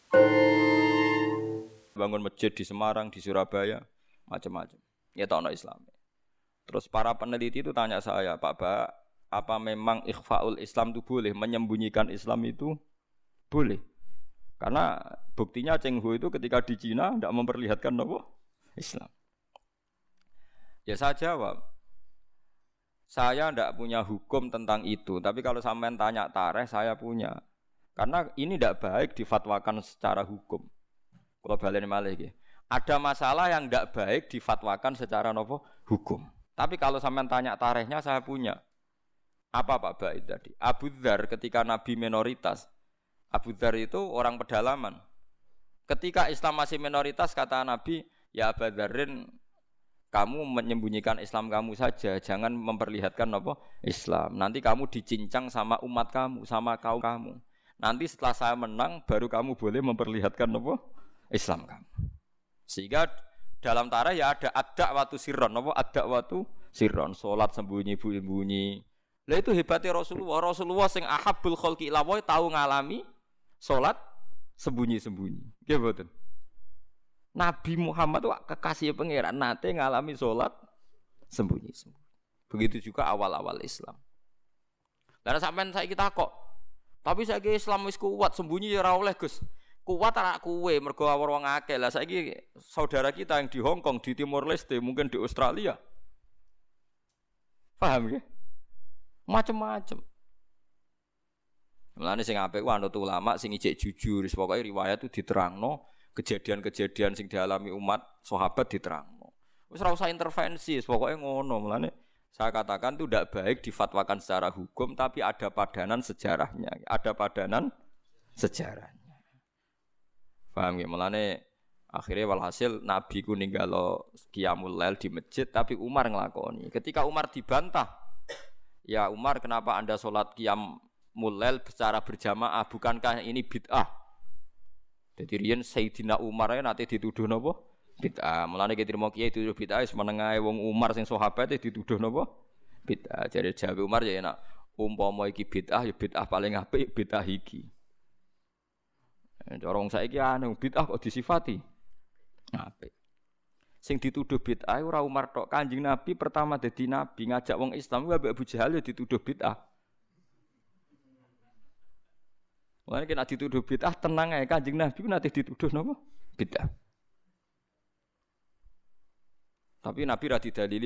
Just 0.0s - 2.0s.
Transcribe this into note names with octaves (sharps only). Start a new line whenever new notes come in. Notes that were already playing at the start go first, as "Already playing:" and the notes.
A2 D3 D#4 A#4 C5 A5 A#5 C6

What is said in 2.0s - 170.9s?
bangun masjid di Semarang, di Surabaya, macam-macam. Ngetokno Islami. Terus para peneliti itu tanya saya, Pak Ba, apa memang ikhfaul Islam itu boleh menyembunyikan Islam itu boleh? Karena buktinya Cheng Ho itu ketika di Cina tidak memperlihatkan apa? Islam. Ya saya jawab, saya tidak punya hukum tentang itu. Tapi kalau sampean tanya tareh, saya punya. Karena ini tidak baik difatwakan secara hukum. Kalau balik malih Ada masalah yang tidak baik difatwakan secara nopo hukum. Tapi kalau sampean tanya tarikhnya saya punya. Apa Pak Baid tadi? Abu Dhar ketika Nabi minoritas. Abu Dhar itu orang pedalaman. Ketika Islam masih minoritas kata Nabi, ya Abu Dharin kamu menyembunyikan Islam kamu saja, jangan memperlihatkan apa Islam. Nanti kamu dicincang sama umat kamu, sama kaum kamu. Nanti setelah saya menang, baru kamu boleh memperlihatkan apa Islam kamu. Sehingga dalam tarah ya ada ada waktu sirron, apa ada waktu sirron, sholat sembunyi bunyi. Lah itu hebatnya Rasulullah. Rasulullah sing ahabul khalqi ila tahu ngalami sholat sembunyi-sembunyi. Nggih mboten. Nabi Muhammad itu kekasih pangeran nate ngalami sholat sembunyi-sembunyi. Begitu juga awal-awal Islam. Karena sampean saya kita kok. Tapi saya Islam wis kuat sembunyi ya ora oleh Gus kuat anak kue mergo awor wong akeh lah saiki saudara kita yang di Hong Kong di Timor Leste mungkin di Australia paham ya macam-macam Mulane sing apik ku anut ulama sing ijek jujur, pokoke riwayat itu diterangno, kejadian-kejadian sing dialami umat sahabat diterangno. Wis ora usah intervensi, pokoknya ngono. Mulane saya katakan itu tidak baik difatwakan secara hukum, tapi ada padanan sejarahnya. Ada padanan sejarahnya. Paham ya? Mulane akhirnya walhasil Nabi ku ninggalo qiyamul lail di masjid, tapi Umar ngelakoni. Ketika Umar dibantah, ya Umar kenapa anda sholat qiyam mulel secara berjamaah? Bukankah ini bid'ah? Jadi riyen Sayyidina Umar ya nanti dituduh nopo? Bid'ah. Mulane kita terima kiai dituduh bid'ah wis menengae wong Umar sing sahabat dituduh nopo? Bid'ah. Jadi jawab Umar ya enak. Umpama iki bid'ah ya bid'ah paling apik bid'ah iki. Orang saiki aneh bid'ah kok disifati? Apik sing dituduh bid'ah ora Umar tok Kanjeng Nabi pertama dadi nabi ngajak wong Islam Abu Jahal ya dituduh bid'ah Mulane kena dituduh bid'ah tenang ae Kanjeng Nabi ku nanti dituduh napa? Bid'ah. Tapi Nabi ra didalili